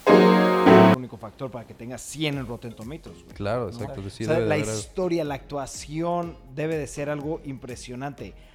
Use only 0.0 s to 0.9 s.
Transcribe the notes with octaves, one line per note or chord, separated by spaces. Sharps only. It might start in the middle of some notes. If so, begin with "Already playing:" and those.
F#3 A#3 D#4 G#4 C5
A2 F#3 A3 C4 E4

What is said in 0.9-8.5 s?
único factor para que tengas 100 en Rotten Tomatoes, güey. Claro, exacto. sí O sea, debe la haber- historia, la actuación debe de ser algo impresionante.